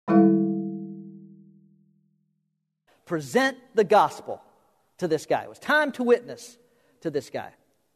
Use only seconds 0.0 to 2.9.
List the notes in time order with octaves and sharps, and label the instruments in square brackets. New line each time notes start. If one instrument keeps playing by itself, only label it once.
[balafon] D#3 G3 G#3 E4 A4 F5